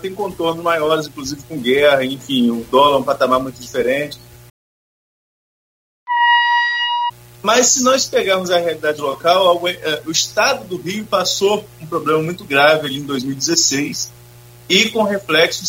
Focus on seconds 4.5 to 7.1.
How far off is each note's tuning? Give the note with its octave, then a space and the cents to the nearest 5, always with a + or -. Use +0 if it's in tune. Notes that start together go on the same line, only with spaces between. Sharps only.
A#5 +45